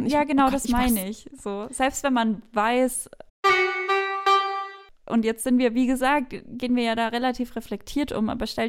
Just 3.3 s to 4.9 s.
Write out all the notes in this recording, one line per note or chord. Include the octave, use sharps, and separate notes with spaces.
G4
F#4
G4
G4